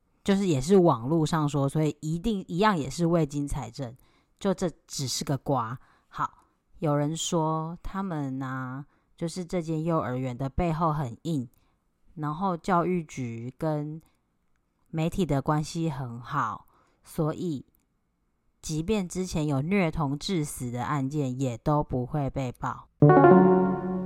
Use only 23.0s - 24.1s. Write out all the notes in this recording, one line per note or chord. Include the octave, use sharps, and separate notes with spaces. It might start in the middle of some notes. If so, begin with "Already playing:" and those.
D3
F#4
C#4
F4
F#3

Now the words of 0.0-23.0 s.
就是也是网络上说，所以一定一样也是未经财政。就这只是个瓜。好，有人说他们呢、啊，就是这间幼儿园的背后很硬，然后教育局跟媒体的关系很好，所以。即便之前有虐童致死的案件，也都不会被报。